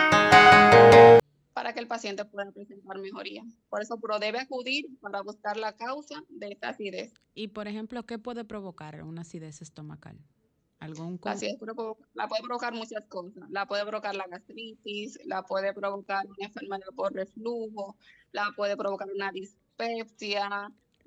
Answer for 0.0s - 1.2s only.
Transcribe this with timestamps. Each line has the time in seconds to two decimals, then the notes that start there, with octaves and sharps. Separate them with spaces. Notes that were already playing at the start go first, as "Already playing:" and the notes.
Already playing: D#4 F#4
0.12 G#3
0.32 G#3 F#5
0.52 G#3
0.72 A#2
0.92 A#2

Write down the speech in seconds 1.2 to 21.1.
para que el paciente pueda presentar mejoría. Por eso pero debe acudir para buscar la causa de esta acidez. Y por ejemplo, ¿qué puede provocar una acidez estomacal? ¿Algún la puede provocar muchas cosas. La puede provocar la gastritis, la puede provocar una enfermedad por reflujo, la puede provocar una dispepsia.